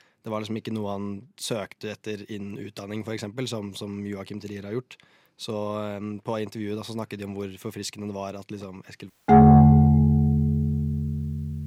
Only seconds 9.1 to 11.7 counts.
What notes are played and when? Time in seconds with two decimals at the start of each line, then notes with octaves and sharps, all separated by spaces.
9.28 E2 D3 A3 G#4 F#5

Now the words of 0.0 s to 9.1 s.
det var liksom ikke noe han søkte etter innen utdanning, f.eks., som, som Joakim Trier har gjort. Så um, på intervjuet da, så snakket de om hvor forfriskende det var at liksom, Eskil